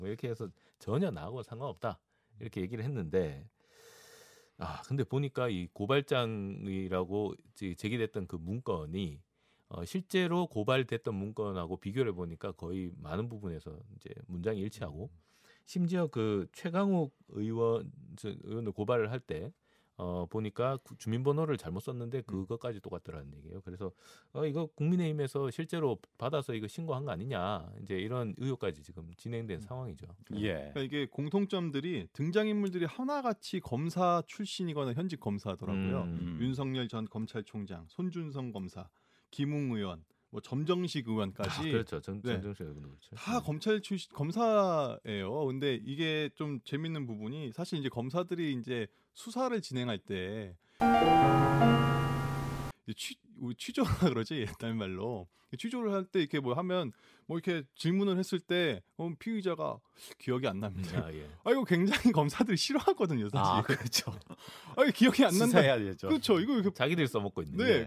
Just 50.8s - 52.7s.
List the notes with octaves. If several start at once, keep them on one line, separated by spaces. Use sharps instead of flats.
A#3 G5
F5
E3 G5
C#3
C#3
A#3 F5